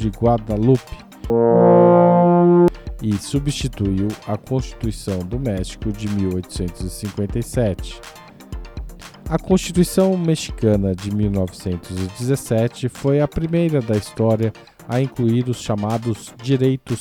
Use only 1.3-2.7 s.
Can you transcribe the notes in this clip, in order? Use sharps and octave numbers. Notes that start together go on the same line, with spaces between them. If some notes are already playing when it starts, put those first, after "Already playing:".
Already playing: A#2
F3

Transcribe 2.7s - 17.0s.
e substituiu a Constituição do México de 1857. A Constituição Mexicana de 1917 foi a primeira da história a incluir os chamados direitos